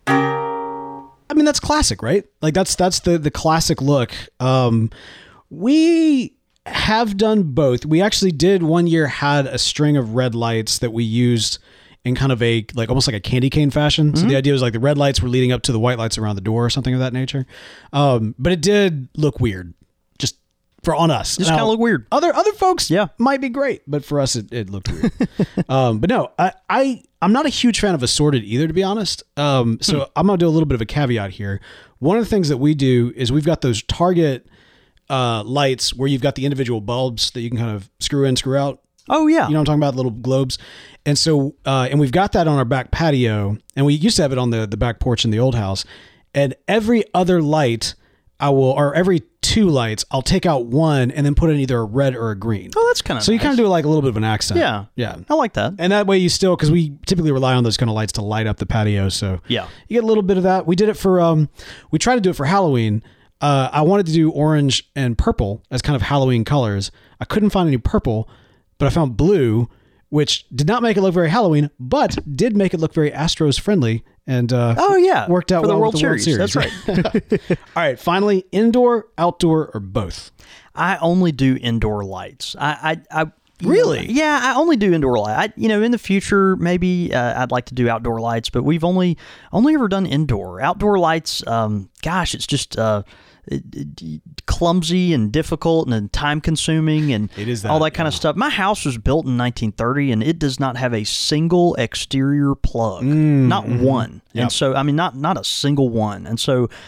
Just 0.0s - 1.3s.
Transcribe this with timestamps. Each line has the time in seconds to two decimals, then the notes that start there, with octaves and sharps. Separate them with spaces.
0.07 C#3 G4 A#4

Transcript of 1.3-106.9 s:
I mean, that's classic, right? Like that's that's the the classic look. Um, we have done both. We actually did one year had a string of red lights that we used in kind of a like almost like a candy cane fashion. So Mm-hmm. the idea was like the red lights were leading up to the white lights around the door or something of that nature. Um, but it did look weird, just for on us. Just kinda look weird. Other other folks, Yeah. might be great, but for us, it, it looked weird. um, but no, I, I I'm not a huge fan of assorted either, to be honest. Um, so Hmm. I'm gonna do a little bit of a caveat here. One of the things that we do is we've got those Target uh, lights where you've got the individual bulbs that you can kind of screw in, screw out. Oh yeah You know what I'm talking about? Little globes. And so, uh, and we've got that on our back patio, and we used to have it on the the back porch in the old house. And every other light, I will, or every two lights, I'll take out one and then put in either a red or a green. oh that's kind of So you kind of do like a little bit of an accent. yeah Yeah. i like that And that way you still, because we typically rely on those kind of lights to light up the patio. So Yeah. you get a little bit of that. We did it for, um, we tried to do it for Halloween. Uh, I wanted to do orange and purple as kind of Halloween colors. I couldn't find any purple, but I found blue, which did not make it look very Halloween, but did make it look very Astros friendly. And uh, Oh, yeah. worked out For the well World with the World Series. That's right. All right, finally, indoor, outdoor, or both. I only do indoor lights. I, I, I Really? know, yeah, I only do indoor light. I, you know, in the future, maybe uh, I'd like to do outdoor lights, but we've only only ever done indoor. Outdoor lights, um, gosh, it's just uh, it- it- clumsy and difficult and time consuming and It is that, all that, kind of stuff. My house was built in 1930 and it does not have a single exterior plug, not one. Mm, Yep. And so, I mean, not not a single one. And so,